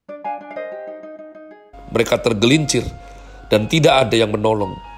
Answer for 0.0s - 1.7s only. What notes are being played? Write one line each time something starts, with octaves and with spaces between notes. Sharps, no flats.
D4 D5
D4 F5 G#5
D4
F5
A#4 C5 D#5
G4
D#4
D#4
D#4
D#4
G#4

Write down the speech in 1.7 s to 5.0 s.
Mereka tergelincir dan tidak ada yang menolong.